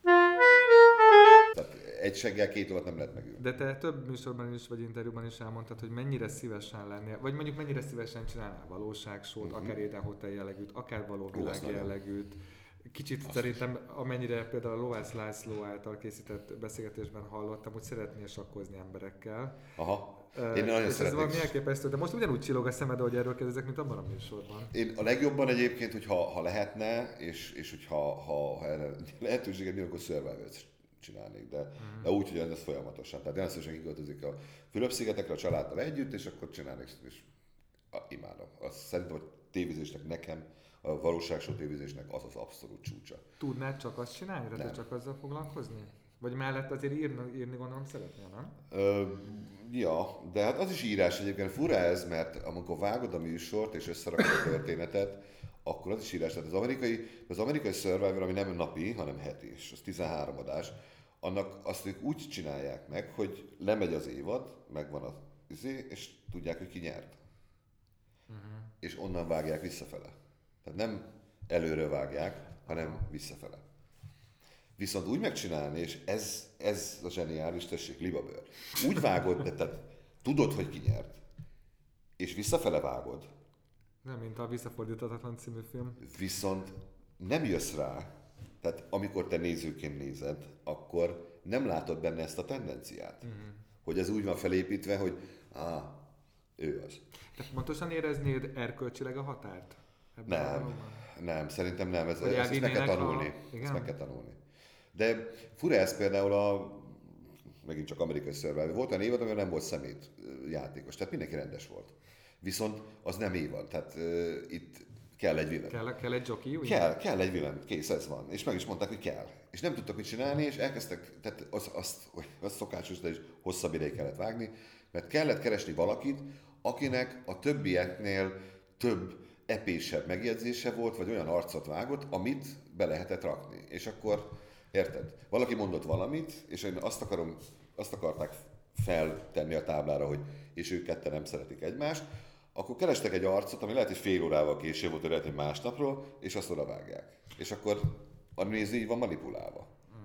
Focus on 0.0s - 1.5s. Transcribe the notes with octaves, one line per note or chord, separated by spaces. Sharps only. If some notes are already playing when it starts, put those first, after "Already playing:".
F4
B4
A#4
A4
G#4
A4